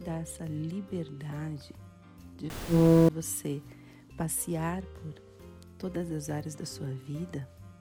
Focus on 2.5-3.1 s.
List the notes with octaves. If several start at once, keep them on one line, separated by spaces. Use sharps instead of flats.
E3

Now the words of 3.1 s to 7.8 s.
você passear por todas as áreas da sua vida